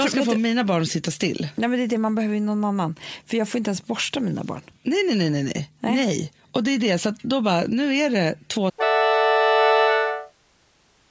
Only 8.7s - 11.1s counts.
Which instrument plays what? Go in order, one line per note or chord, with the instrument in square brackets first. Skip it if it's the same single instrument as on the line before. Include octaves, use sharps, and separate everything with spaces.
[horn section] A4 D5 E5 F#5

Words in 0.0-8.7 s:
jag tror- ska få mina barn att sitta still. Nej men det är det man behöver ju någon annan. För jag får inte ens borsta mina barn. Nej, nej, nej, nej, nej. Nej. Och det är det, så att då bara, nu är det två